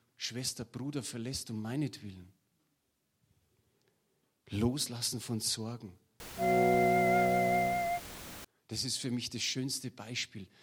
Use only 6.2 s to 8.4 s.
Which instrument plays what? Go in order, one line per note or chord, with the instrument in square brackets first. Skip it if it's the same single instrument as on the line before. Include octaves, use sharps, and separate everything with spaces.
[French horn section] B2 F#3 [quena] F5